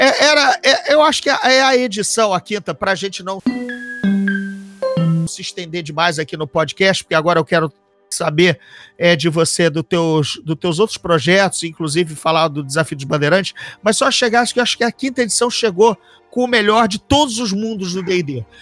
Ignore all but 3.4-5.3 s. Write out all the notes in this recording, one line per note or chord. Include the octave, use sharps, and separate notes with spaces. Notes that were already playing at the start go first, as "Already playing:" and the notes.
B3
G#6
G3
G6
C5
E3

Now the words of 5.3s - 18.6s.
se estender demais aqui no podcast, porque agora eu quero saber é, de você, dos teus, dos teus outros projetos, inclusive falar do Desafio dos Bandeirantes, mas só chegar, acho que, acho que a quinta edição chegou com o melhor de todos os mundos do D&D.